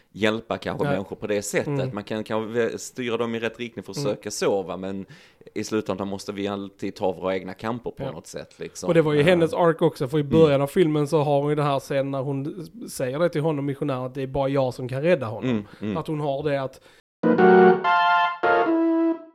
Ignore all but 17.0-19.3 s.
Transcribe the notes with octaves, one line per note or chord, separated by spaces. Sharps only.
F3 A#3 D#4 B4
F#3 A3 F#4 G4 A#4 F#5
F5 A5 C6
F4 A4 A#4 C#5 D#5 F5
E4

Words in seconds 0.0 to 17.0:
hjälpa kanske Nej. människor på det sättet. Mm. Man kan kanske styra dem i rätt riktning för att Mm. söka sova, men i slutändan måste vi alltid ta våra egna kamper på Ja. något sätt. Liksom. Och det var ju Eh, hennes ark också, för i början av filmen så har hon ju den här scenen när hon säger det till honom, missionären, att det är bara jag som kan rädda honom. Mm, mm. Att hon har det att